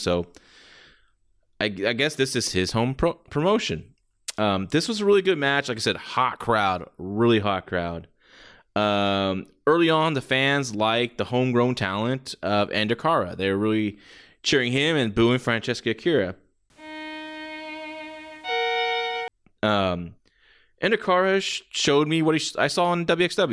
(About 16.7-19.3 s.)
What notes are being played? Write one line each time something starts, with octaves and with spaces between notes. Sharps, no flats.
D#4
A#4 F#5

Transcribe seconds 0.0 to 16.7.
So I, I guess this is his home pro- promotion. Um, this was a really good match. Like I said, hot crowd, really hot crowd. Um, early on, the fans liked the homegrown talent of Ender Kara. They were really cheering him and booing Francesco Akira.